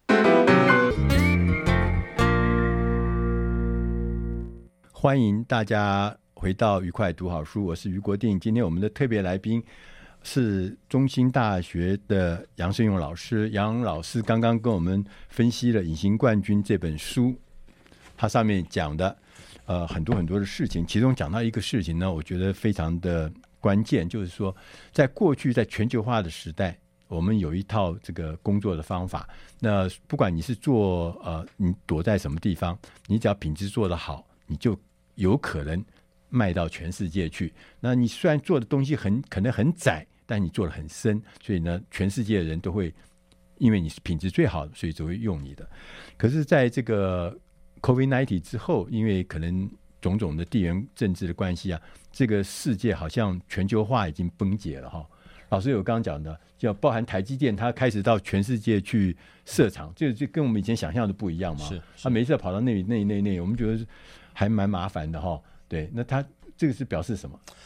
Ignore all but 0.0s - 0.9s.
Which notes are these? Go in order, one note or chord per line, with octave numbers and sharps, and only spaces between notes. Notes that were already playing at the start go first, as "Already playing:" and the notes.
G#3 A3 C4 F#4
F3 G3 B3 E4 G4
D#2 C3 F#3 C#4
B2 C6 F#6 C7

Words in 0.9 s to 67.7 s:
欢迎大家回到愉快读好书，我是于国定。今天我们的特别来宾。是中兴大学的杨胜勇老师，杨老师刚刚跟我们分析了《隐形冠军》这本书，它上面讲的呃很多很多的事情，其中讲到一个事情呢，我觉得非常的关键，就是说，在过去在全球化的时代，我们有一套这个工作的方法。那不管你是做呃，你躲在什么地方，你只要品质做得好，你就有可能卖到全世界去。那你虽然做的东西很可能很窄，但你做的很深，所以呢，全世界的人都会因为你是品质最好的，所以只会用你的。可是，在这个 COVID-19 之后，因为可能 种种的地缘政治的关系啊。这个世界好像全球化已经崩解了哈。老师有刚刚讲的，叫包含台积电，它开始到全世界去设厂，这个就跟我们以前想象的不一样嘛。是，他每次跑到那里、那里、那里、那里，我们觉得还蛮麻烦的哈。对，那它这个是表示什么？